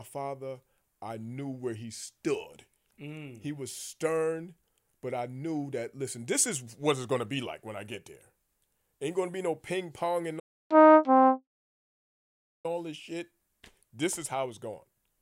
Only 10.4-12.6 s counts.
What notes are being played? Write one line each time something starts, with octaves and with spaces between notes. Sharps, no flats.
D#4
C4